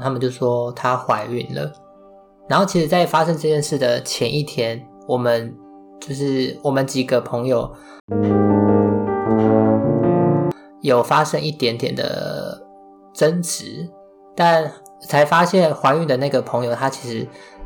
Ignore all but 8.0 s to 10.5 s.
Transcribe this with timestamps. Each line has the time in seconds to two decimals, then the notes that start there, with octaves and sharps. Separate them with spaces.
8.11 G#2 A#3
8.30 G4
8.50 D4
8.68 A#3
8.88 A#3
9.07 G4
9.26 A2 A3
9.46 C#4
9.65 C#4
9.84 A#2 D3
10.03 F3
10.13 A#2
10.23 D3